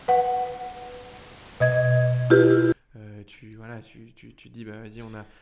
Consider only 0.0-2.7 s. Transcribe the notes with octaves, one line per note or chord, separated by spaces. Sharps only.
B4 F#5
B2 D#5 G#6
E4 F4 G4 B4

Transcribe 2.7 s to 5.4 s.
euh, tu voilà, tu, tu, tu dis bah vas-y, on a